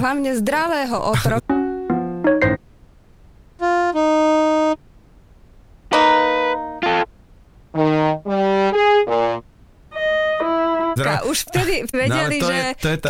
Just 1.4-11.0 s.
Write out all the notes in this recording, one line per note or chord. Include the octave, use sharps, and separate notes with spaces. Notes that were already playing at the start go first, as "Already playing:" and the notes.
C#4 F#4
F3 B3
D#4 C#5
A1 D#3 C5 A#6 C7
F4
D#4
A#3 D#4 B4
F4 A4
D#3
G3
G#4
A#2
D#5
E4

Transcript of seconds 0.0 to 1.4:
hlavne zdravého otroka.